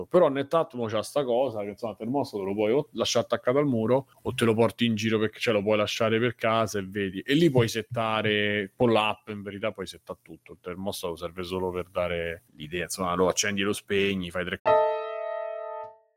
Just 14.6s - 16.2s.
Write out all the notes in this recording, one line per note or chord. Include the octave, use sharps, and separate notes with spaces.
A4 D#5 E5 A5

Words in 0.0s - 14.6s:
Però Netatmo c'ha sta cosa che insomma il termostato lo puoi o lasciare attaccato al muro o te lo porti in giro perché ce lo puoi lasciare per casa e vedi. E lì puoi settare con l'app, in verità puoi settare tutto. Il termostato serve solo per dare l'idea, insomma, lo accendi e lo spegni, fai tre